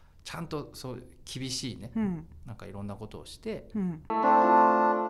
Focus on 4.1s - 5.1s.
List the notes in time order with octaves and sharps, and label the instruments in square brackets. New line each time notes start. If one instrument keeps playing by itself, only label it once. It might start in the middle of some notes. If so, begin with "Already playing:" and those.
Already playing: [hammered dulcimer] A3 E4
[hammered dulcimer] C4 [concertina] D4
[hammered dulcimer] F4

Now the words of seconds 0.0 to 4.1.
ちゃんとそう厳しいね。うん。なんかいろんなことをしてうん。